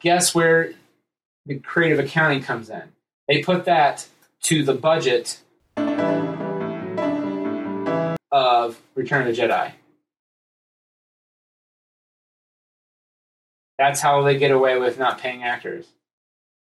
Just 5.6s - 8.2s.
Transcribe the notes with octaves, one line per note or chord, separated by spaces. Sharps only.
A2 D4
D4
E3 G3 E4
D4
C#3
E3 G3
A2
F#3
E4
C#3 D4
G3
A2
G3
C#3 E3 E4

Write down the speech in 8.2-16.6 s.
of Return of the Jedi. That's how they get away with not paying actors.